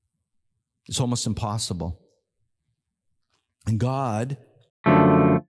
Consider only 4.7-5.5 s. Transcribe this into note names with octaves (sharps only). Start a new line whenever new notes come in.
F#2 D3 F3 A3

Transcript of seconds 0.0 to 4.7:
It's almost impossible. And God